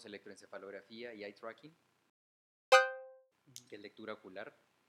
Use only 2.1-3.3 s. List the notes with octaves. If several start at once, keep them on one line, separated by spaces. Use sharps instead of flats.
C5 G5 D#6 F#6 G6